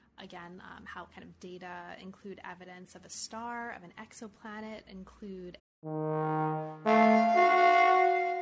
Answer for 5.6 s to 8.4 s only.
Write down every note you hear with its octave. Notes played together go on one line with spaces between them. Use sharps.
D#3
A3 F5
F#4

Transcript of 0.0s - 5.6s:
again, um, how kind of data include evidence of a star, of an exoplanet, include